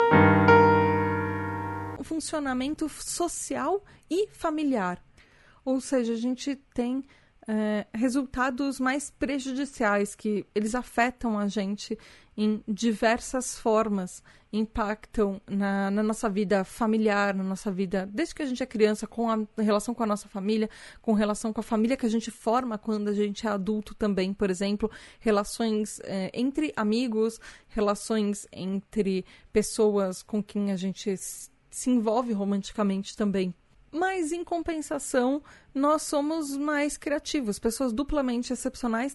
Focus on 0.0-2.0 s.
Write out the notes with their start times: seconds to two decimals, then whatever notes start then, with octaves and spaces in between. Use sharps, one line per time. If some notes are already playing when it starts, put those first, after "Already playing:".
Already playing: A#4
0.11 G2 D#3
0.48 A#4